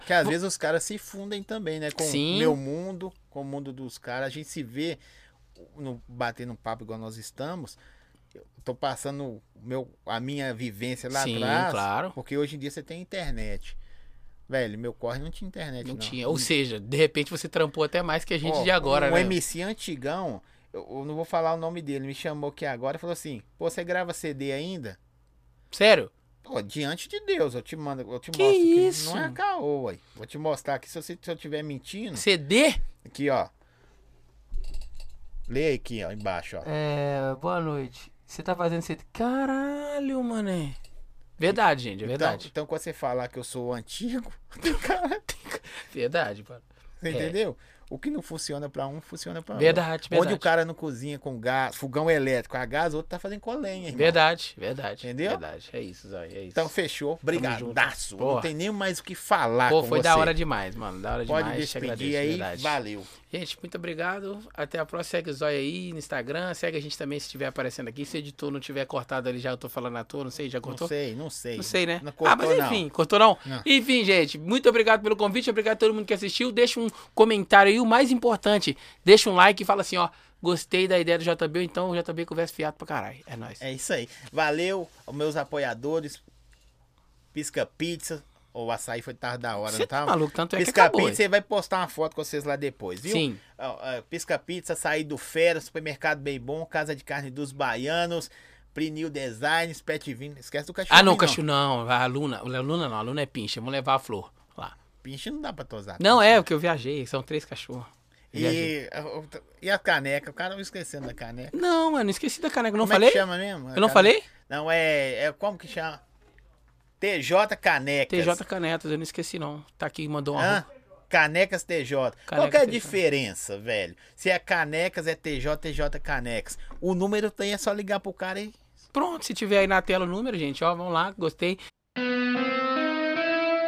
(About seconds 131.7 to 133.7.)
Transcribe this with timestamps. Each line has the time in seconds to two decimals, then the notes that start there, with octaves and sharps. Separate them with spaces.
131.97 B3
132.37 C4
132.76 D#4
133.16 E4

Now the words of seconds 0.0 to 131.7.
Que às vezes os caras se fundem também, né? Com Sim. o meu mundo, com o mundo dos caras. A gente se vê no, batendo um papo igual nós estamos. Eu tô passando meu, a minha vivência lá Sim, atrás. claro. Porque hoje em dia você tem internet. Velho, meu corre não tinha internet, Não não. tinha. Ou seja, de repente você trampou até mais que a gente Ó, de agora, um né? MC antigão, eu, eu não vou falar o nome dele, me chamou aqui agora e falou assim: Pô, você grava CD ainda? Sério? Pô, diante de Deus, eu te mando, eu te Que mostro isso? que não é caô, ué. Vou te mostrar aqui se, você, se eu estiver mentindo. CD? Aqui, ó. Lê aqui, ó, embaixo, ó. É. Boa noite. Você tá fazendo CD? Caralho, mané. Verdade, gente, é Então, verdade. então, quando você falar que eu sou antigo, cara, Verdade, mano. você É. entendeu? O que não funciona pra um, funciona pra Verdade, outro. Onde verdade. o cara não cozinha com gás, fogão elétrico, a gás, o outro tá fazendo com lenha, irmão. Verdade, verdade. Entendeu? Verdade. É isso, Zói, é isso. Então fechou. Brigadaço. junto. Não tem nem mais o que falar Pô, foi você. da hora demais, mano. Da hora Pode demais. te despedir aí. verdade. Valeu. Gente, muito obrigado. Até a próxima. Segue o Zóia aí no Instagram. Segue a gente também se estiver aparecendo aqui. Se o editor não tiver cortado ali, já eu tô falando à toa, não sei, já cortou? Não sei, não sei. Não sei, né? Não ah, cortou, mas não. enfim, cortou não? Não. Enfim, gente, muito obrigado pelo convite, obrigado a todo mundo que assistiu. Deixa um comentário aí, o mais importante, deixa um like e fala assim, ó, gostei da ideia do JB, então o JB conversa fiado pra caralho. É nóis. É isso aí. Valeu aos meus apoiadores. Pisca Pizza. O açaí foi tarde da hora, não tá maluco, tanto é que Pisca acabou. Pizza, você vai postar uma foto com vocês lá depois, viu? Sim. Pisca Pizza, açaí do Fera, Supermercado Bem Bom, Casa de Carne dos Baianos, Prinil Designs, Pet Vino. Esquece do cachorro. Ah, não, cachorro, não, a Luna, a Luna não, a Luna é pincha, vamos levar a flor lá. Pinche não dá pra tosar. Não, é, porque eu viajei, são três cachorros. Eu. E, e a caneca? O cara não esquecendo da caneca. Não, mano, esqueci da caneca, não como falei? é que chama mesmo? Eu não falei? Não, é, é. Como que chama? TJ Canecas. TJ Canetas, eu não esqueci não. Tá aqui, mandou uma Hã? Canecas TJ. Qual Canecas que é a TJ. diferença, velho? Se é Canecas, é TJ, TJ Canecas. O número tem, é só ligar pro cara aí. Pronto, se tiver aí na tela o número, gente, ó, vamos lá, gostei.